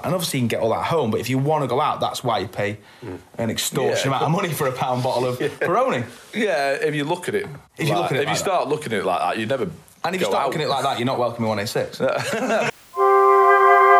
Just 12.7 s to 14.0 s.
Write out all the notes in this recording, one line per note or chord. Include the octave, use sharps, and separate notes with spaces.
G4 C5 F5 C6